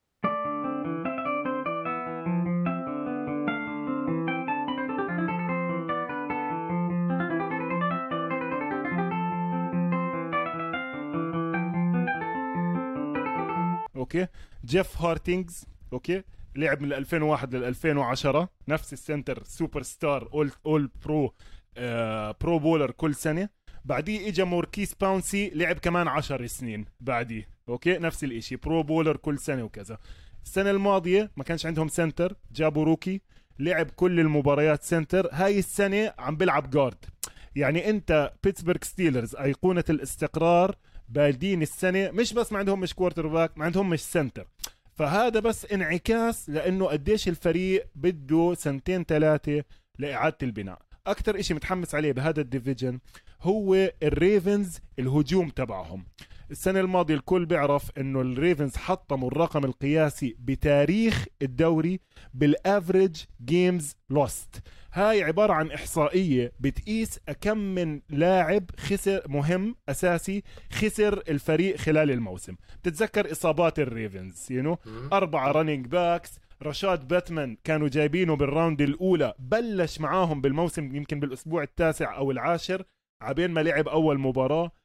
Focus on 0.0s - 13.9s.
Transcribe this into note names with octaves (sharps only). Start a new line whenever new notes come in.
A3 D5
D3
C4
E3
C4 E5
E5
D3 D5
C4 C5
E3 D5
B3 E5
E3
F3
F3
C4 E5
D3
B3
D3
A3 F5
D3
C4
E3
C4 G5
D3 A5
C4 B5
C5
D3 A4
G4
F3 F4
E4
F3 A4
A4
C4 C5
E3
B3 D5
D3 B4
B3 A4
E3
F3
F3
C4
F4
E3 E4
G4
C4 A4
B4
F3 C5
D5
C4 E5
E3 D5
C4 C5
B4
D3 C5
A4
C4 G4
F4
F3
G4
F3 A4
F3
C4
F3
C4 C5
E3
B3 D5
E5
E3
E5
C4 F5
D3
E3
E3
F3 G5
F3
B3
G5
E3
A4
C4
F3
C4
D3
C4 B4
A4
E3 G4
A4
F3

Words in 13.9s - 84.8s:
okay؟ جيف هارتينجز okay؟ لعب من 2001 لل 2010 نفس ال center superstar all all pro آه Pro Bowler كل سنة. بعديه اجى موركيس باونسي لعب كمان 10 سنين بعديه okay؟ نفس الإشي Pro Bowler كل سنة وكذا. السنة الماضية ما كانش عندهم center جابوا rookie لعب كل المباريات center. هاي السنة عم بيلعب guard. يعني انت بيتسبرغ ستيلرز أيقونة الاستقرار بادئين السنة. مش بس ما عندهم مش quarterback ما عندهم مش center. فهذا بس انعكاس لأنه قديش الفريق بده سنتين ثلاثة لإعادة البناء. أكثر إشي متحمس عليه بهذا ال division هو الريفنز الهجوم تبعهم. السنة الماضية الكل بيعرف إنه الريفنز حطموا الرقم القياسي بتاريخ الدوري بال average games lost. هاي عبارة عن إحصائية بتقيس كم من لاعب خسر مهم أساسي خسر الفريق خلال الموسم. بتتذكر إصابات الريفنز you you know? اربعة running backs رشاد باتمان كانوا جايبينه بال round الأولى بلش معاهم بالموسم يمكن بالأسبوع التاسع أو العاشر عبين ما لعب أول مباراة.